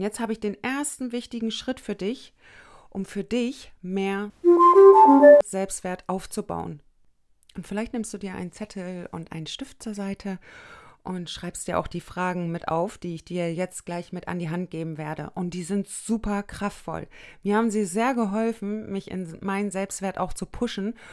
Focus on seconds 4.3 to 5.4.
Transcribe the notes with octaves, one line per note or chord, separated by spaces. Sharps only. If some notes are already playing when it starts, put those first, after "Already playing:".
F4
C6
G4
A5
C#4
D5